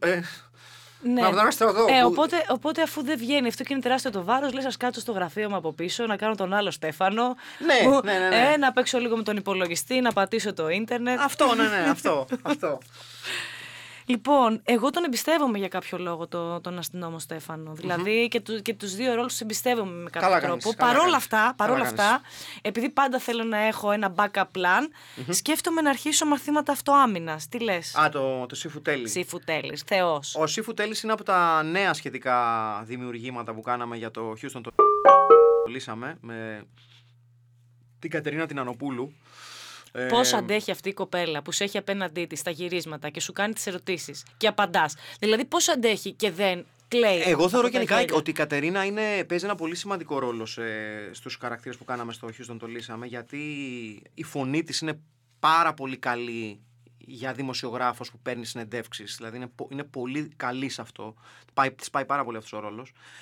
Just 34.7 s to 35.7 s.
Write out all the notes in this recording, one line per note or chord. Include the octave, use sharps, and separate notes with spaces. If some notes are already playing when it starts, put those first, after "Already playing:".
G#4
C#5 G5 C#6
A#4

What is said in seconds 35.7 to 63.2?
λύσαμε με την Κατερίνα την Ανοπούλου. Ε, Πώς αντέχει αυτή η κοπέλα που σε έχει απέναντί της στα γυρίσματα και σου κάνει τις ερωτήσεις και απαντάς. Δηλαδή, πώς αντέχει και δεν κλαίει. Εγώ θεωρώ από τα γενικά γέλια; ότι η Κατερίνα είναι, παίζει ένα πολύ σημαντικό ρόλο σε, στους χαρακτήρες που κάναμε στο Houston το λύσαμε γιατί η φωνή της είναι πάρα πολύ καλή για δημοσιογράφος που παίρνει συνεντεύξεις δηλαδή είναι, πο- είναι πολύ καλή σε αυτό πάει, της πάει πάρα πολύ αυτός ο ρόλος